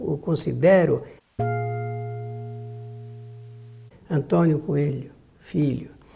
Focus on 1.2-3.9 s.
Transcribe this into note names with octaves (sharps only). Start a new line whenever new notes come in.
A#2 G#4 F5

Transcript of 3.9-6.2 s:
Antônio Coelho, filho,